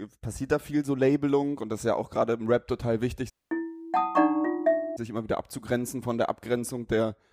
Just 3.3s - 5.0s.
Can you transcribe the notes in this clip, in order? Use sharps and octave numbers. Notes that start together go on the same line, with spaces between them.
E4
F#5 A5 D#6
D4 D#4 D5 F#5 A#5 C#6
F4
E5